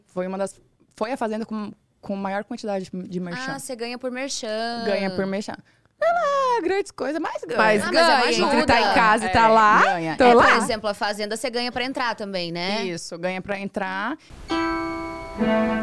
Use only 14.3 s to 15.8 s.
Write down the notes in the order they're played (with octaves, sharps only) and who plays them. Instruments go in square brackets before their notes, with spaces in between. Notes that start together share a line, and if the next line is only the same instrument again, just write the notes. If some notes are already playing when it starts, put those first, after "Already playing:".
[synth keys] E4 G4 C#7
[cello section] A3 [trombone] B3